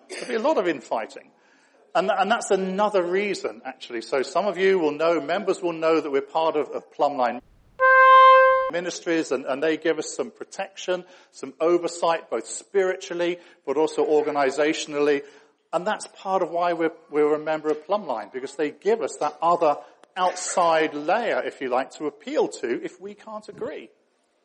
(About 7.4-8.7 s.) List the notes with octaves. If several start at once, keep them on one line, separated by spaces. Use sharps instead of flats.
C5